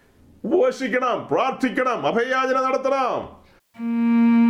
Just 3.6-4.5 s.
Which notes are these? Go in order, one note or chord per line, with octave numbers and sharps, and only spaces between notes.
A#3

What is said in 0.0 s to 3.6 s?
ഉപേക്ഷിക്കണം പ്രാർത്ഥിക്കണം അഭയാചന നടത്തണം.